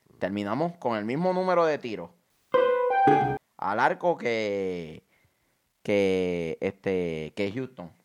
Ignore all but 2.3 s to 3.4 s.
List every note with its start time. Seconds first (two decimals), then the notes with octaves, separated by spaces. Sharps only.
2.54 B4 C5
2.90 G5
3.07 D3 G#4
3.21 C2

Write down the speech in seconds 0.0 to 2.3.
Terminamos con el mismo número de tiros